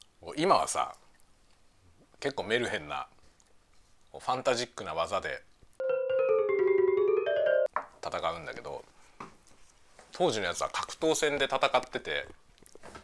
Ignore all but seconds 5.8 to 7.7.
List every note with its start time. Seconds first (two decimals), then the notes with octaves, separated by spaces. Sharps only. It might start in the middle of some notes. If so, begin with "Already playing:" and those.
Already playing: C5
5.89 B4
6.10 C5
6.19 A#4
6.29 A4
6.39 G#4
6.49 G4
6.59 F#4
6.67 G4
6.78 F#4
6.88 G4
6.97 G#4
7.08 A4
7.17 A#4
7.26 D5 E5
7.36 C#5 D#5
7.46 C5 D5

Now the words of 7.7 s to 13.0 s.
戦うんだけど当時のやつは格闘戦で戦ってて